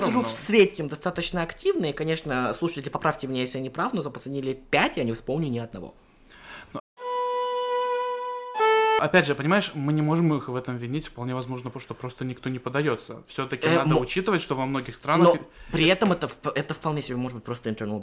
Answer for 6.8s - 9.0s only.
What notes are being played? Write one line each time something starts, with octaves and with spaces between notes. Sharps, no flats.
B4
A4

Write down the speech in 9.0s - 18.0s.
опять же, понимаешь, мы не можем их в этом винить, вполне возможно, потому что просто никто не подается. Все-таки Э, надо мо- учитывать, что во многих странах... Но при этом это, это вполне себе может быть просто internal